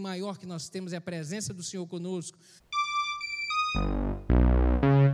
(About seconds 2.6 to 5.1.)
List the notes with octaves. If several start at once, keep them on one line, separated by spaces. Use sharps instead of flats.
D6
D7
D#6
G1
B1
C#3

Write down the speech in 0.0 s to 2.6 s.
maior que nós temos, é a presença do Senhor conosco.